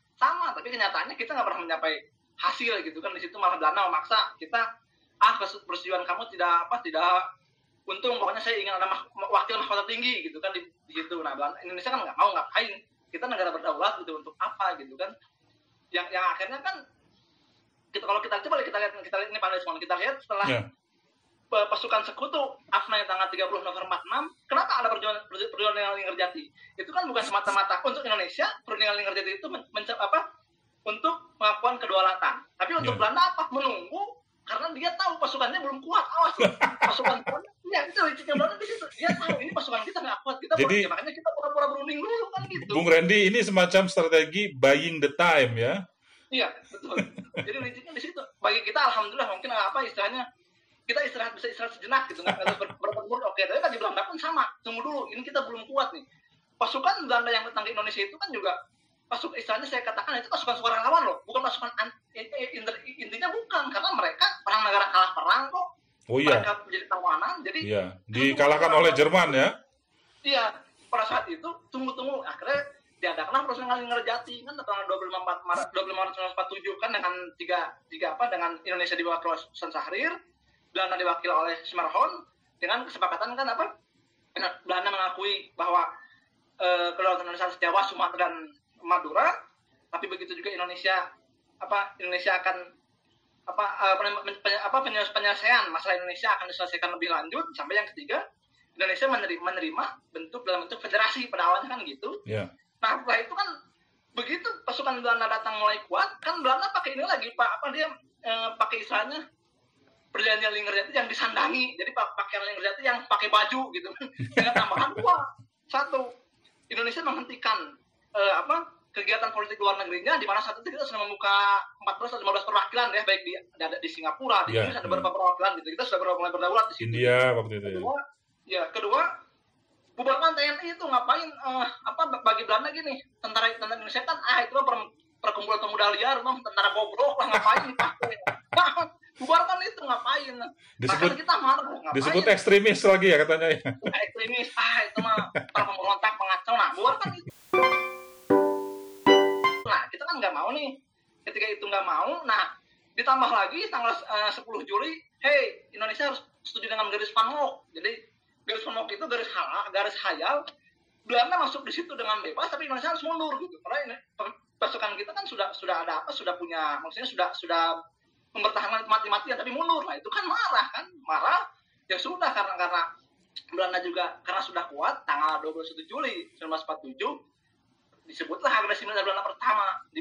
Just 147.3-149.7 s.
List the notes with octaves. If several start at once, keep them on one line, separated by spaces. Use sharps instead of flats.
F#4 C5 C6 D6
D6
D4 G4 B4
D4 G4 B4 B5
C6